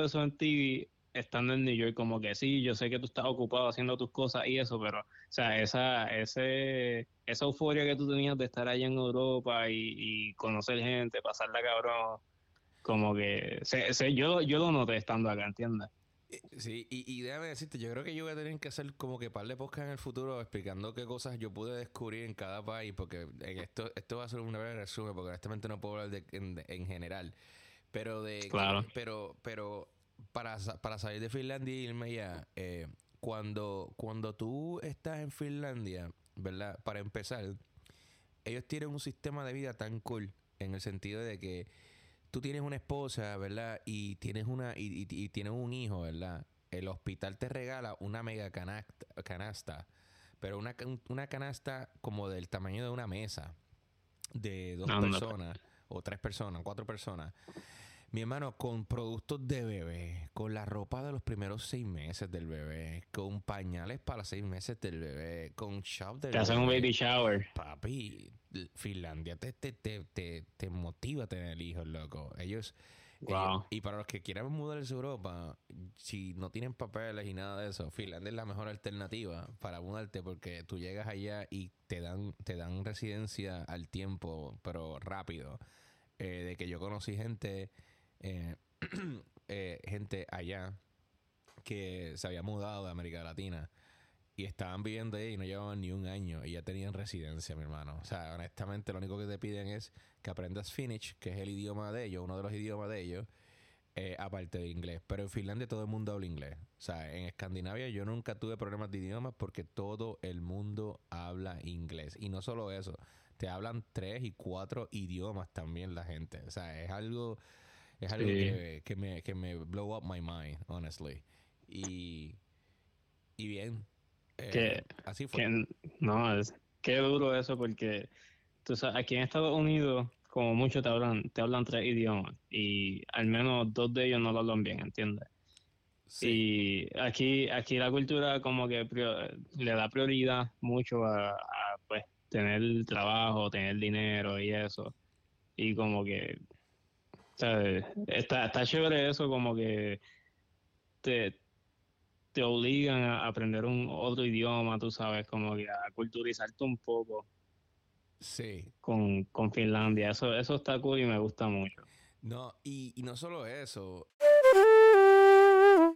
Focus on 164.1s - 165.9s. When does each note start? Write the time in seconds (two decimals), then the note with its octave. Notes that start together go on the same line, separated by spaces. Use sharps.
164.22 D5
164.43 C5
164.54 G4
164.63 A4
164.94 G4
165.77 E4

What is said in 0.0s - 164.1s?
eso en ti estando en New York, como que sí, yo sé que tú estás ocupado haciendo tus cosas y eso, pero, o sea, esa, ese, esa euforia que tú tenías de estar allá en Europa y, conocer gente, pasarla cabrón, como que, se, yo, yo lo noté estando acá, ¿entiendes? Eh, sí, y, y, déjame decirte, yo creo que yo voy a tener que hacer como que par de podcast en el futuro explicando qué cosas yo pude descubrir en cada país, porque en esto, esto va a ser un breve resumen, porque honestamente no puedo hablar de, en, general. Pero de claro. pero, pero para, para salir de Finlandia y irme allá, eh, cuando, cuando tú estás en Finlandia, ¿verdad? Para empezar, ellos tienen un sistema de vida tan cool en el sentido de que tú tienes una esposa, ¿verdad? Y tienes una y, tienes un hijo, ¿verdad? El hospital te regala una mega canasta, canasta pero una, una canasta como del tamaño de una mesa de dos personas o tres personas, cuatro personas. Mi hermano, con productos de bebé, con la ropa de los primeros seis meses del bebé, con pañales para seis meses del bebé, con shop del Te hacen un baby shower. Papi, Finlandia te, te, te, te, motiva a tener hijos, loco. Ellos, wow. y para los que quieran mudarse a Europa, si no tienen papeles y nada de eso, Finlandia es la mejor alternativa para mudarte porque tú llegas allá y te dan, te dan residencia al tiempo, pero rápido. Eh, de que yo conocí gente eh, eh, gente allá que se había mudado de América Latina y estaban viviendo ahí y no llevaban ni un año y ya tenían residencia, mi hermano. O sea, honestamente, lo único que te piden es que aprendas Finnish, que es el idioma de ellos, uno de los idiomas de ellos, eh, aparte de inglés. Pero en Finlandia todo el mundo habla inglés. O sea, en Escandinavia yo nunca tuve problemas de idiomas porque todo el mundo habla inglés. Y no solo eso, te hablan tres y cuatro idiomas también la gente. O sea, es algo es algo que, me, que me blow up my mind, honestly. Y, y bien, Eh, así fue. no, es qué duro eso porque tú sabes, aquí en Estados Unidos, como muchos te hablan, te hablan tres idiomas y al menos dos de ellos no lo hablan bien, ¿entiendes? Sí. Y aquí, aquí la cultura como que le da prioridad mucho a, pues tener trabajo, tener dinero y eso. Y como que ¿sabes? Está, está chévere eso, como que te, te obligan a aprender un otro idioma, tú sabes, como que a culturizarte un poco. Sí. Con, Finlandia. Eso, eso está cool y me gusta mucho. No, y, y no solo eso,